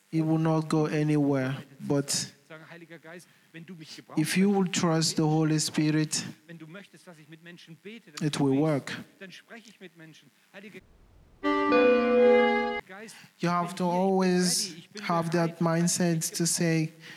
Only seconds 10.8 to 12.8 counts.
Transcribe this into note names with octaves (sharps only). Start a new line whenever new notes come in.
D4 G4
A#3 C4 B4
G#4